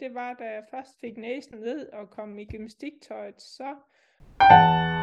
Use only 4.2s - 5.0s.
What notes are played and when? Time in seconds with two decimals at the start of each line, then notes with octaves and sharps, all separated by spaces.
4.40 G5
4.50 E2 F#5 A5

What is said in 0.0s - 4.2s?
det var, da jeg først fik næsen ned og kom i gymnastiktøjet, så